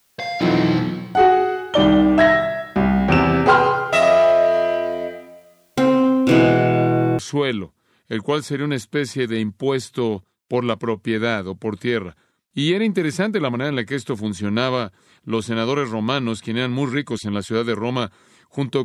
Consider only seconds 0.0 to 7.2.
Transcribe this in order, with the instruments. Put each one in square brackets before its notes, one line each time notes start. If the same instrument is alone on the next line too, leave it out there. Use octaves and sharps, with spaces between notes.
[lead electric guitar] F5
[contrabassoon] F2 [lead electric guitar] B2 F#3 [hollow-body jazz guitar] E3 C4 D#4
[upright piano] F#4 G#4 F#5
C2 D#3 D5 G7
E5 G#6 A#6
C2
E2 C3 E7
G#4 B4 G5 C6 F6
[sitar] F2 D#5 E5
[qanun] C4
B2 E3 G#3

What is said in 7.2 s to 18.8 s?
suelo, el cual sería una especie de impuesto por la propiedad o por tierra. Y era interesante la manera en la que esto funcionaba. Los senadores romanos, quienes eran muy ricos en la ciudad de Roma, junto